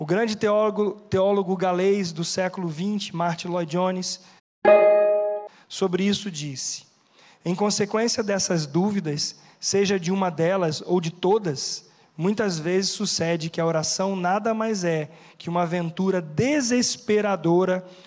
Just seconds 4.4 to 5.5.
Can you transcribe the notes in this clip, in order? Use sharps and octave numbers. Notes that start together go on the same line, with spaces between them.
G#4 D#5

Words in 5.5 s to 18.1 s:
sobre isso disse: Em consequência dessas dúvidas, seja de uma delas ou de todas, Muitas vezes sucede que a oração nada mais é que uma aventura desesperadora